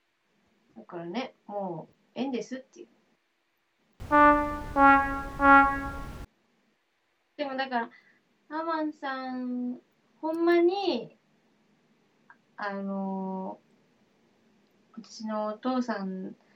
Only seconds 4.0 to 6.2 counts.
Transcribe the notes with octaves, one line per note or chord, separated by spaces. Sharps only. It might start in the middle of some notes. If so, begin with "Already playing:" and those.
D4
C#4
C#4